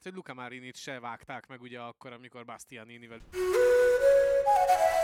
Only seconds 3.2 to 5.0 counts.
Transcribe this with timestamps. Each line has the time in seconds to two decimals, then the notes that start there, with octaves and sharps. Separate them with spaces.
3.34 F#4
3.56 B4
4.01 C#5
4.46 G#5
4.56 F#5
4.68 F#5
4.79 E5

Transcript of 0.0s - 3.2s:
hogy Luca Marinit se vágták meg ugye akkor, amikor Bastianinivel